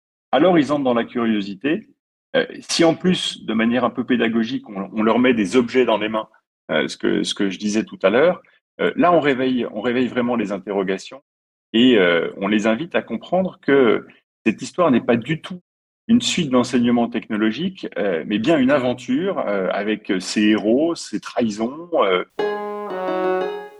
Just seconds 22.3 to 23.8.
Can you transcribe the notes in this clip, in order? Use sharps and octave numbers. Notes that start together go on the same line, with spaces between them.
G#3 G#4
F#3 F#4
E4
F#4
G#4